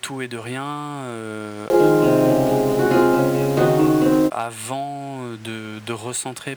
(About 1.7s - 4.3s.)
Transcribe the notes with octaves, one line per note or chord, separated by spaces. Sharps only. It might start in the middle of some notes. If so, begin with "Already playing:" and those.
Already playing: F3 G#3 A#3 F4 G#4
D#3
C3
C#3
G#3
G#3
F#4
C4 F4 G#4
C#3
C#3
D#3 D#4 F#4
D#3
C4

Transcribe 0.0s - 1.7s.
tout et de rien, euh,